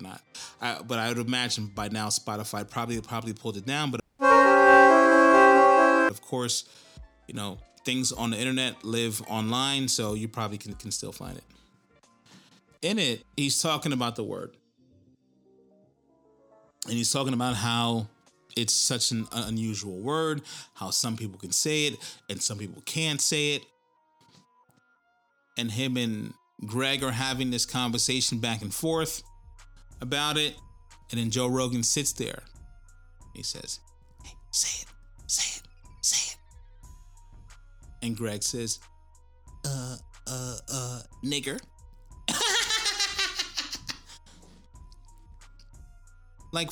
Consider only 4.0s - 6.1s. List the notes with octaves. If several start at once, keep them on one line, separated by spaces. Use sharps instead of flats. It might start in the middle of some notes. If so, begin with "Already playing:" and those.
C#4 C5
A#4
C5
G4
C#4
E4
C#4
G4
C#4
E4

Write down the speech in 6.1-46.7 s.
of course, you know things on the internet live online, so you probably can can still find it. In it, he's talking about the word, and he's talking about how it's such an unusual word, how some people can say it and some people can't say it. And him and Greg are having this conversation back and forth about it. And then Joe Rogan sits there. He says, Hey, say it, say it, say it. And Greg says, Uh, uh, uh, nigger. like